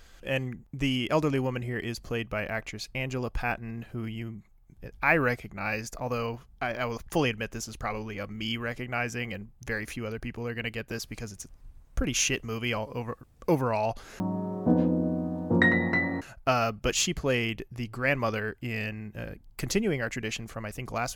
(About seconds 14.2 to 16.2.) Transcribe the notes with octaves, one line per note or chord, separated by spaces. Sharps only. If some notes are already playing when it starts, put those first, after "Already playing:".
Already playing: G#2 F#3 C#4
F2 F3 B3 D#4
F#2 F3 A#3
A#6
B6
B6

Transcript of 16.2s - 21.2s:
Uh, but she played the grandmother in uh, continuing our tradition from I think last